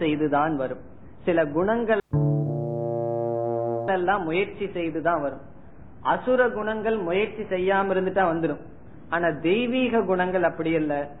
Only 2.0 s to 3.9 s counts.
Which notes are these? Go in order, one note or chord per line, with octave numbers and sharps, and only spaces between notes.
A2 D3
A#2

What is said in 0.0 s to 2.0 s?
செய்துதான் வரும். சில குணங்கள்